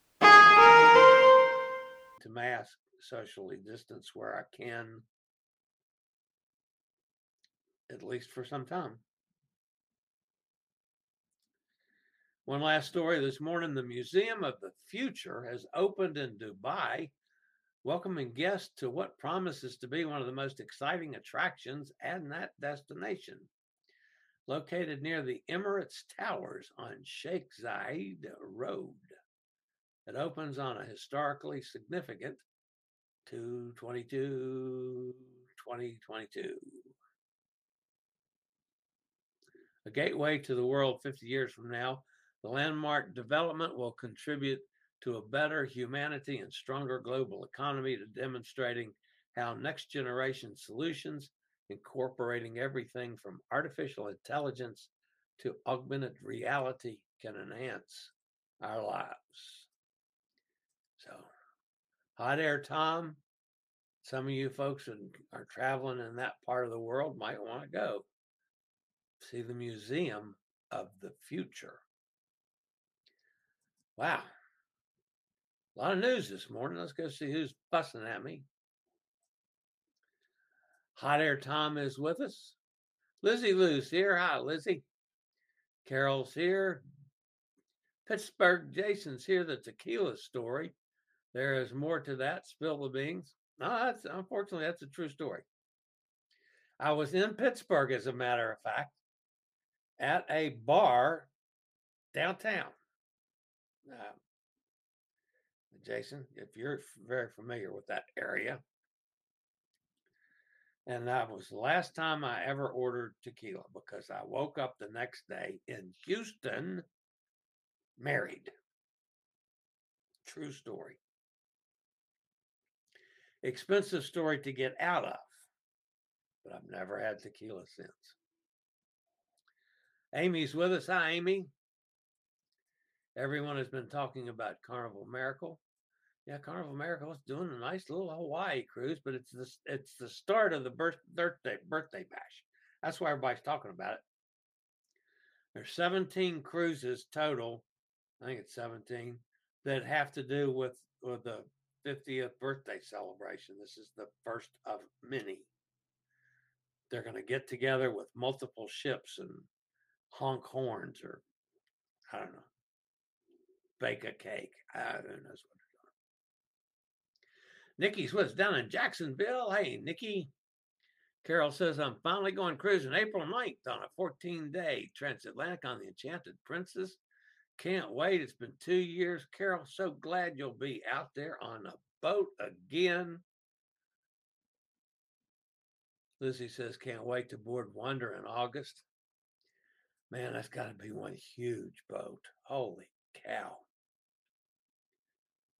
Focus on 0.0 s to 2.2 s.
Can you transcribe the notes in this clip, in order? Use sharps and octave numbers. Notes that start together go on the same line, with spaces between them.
G#4
A#4
C5